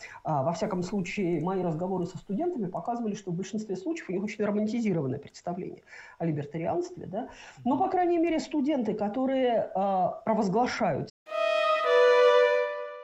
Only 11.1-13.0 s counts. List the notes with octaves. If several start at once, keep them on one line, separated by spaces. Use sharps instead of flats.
D#5 E5
B4 D5